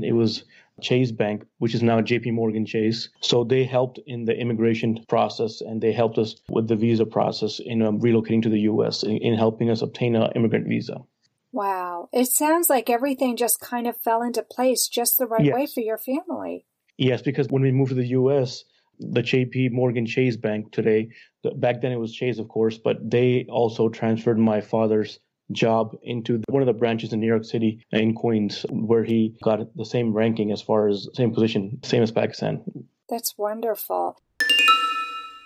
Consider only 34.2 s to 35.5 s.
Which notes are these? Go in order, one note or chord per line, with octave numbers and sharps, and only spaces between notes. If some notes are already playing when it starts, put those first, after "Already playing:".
A6
F7
D#7
E6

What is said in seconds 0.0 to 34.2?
It was Chase Bank, which is now JP Morgan Chase. So they helped in the immigration process and they helped us with the visa process in um, relocating to the U.S. In, in helping us obtain an immigrant visa. Wow. It sounds like everything just kind of fell into place just the right yes. way for your family. Yes, because when we moved to the U.S., the JP Morgan Chase Bank today, back then it was Chase, of course, but they also transferred my father's job into one of the branches in New York City in Queens, where he got the same ranking as far as same position, same as Pakistan. That's wonderful.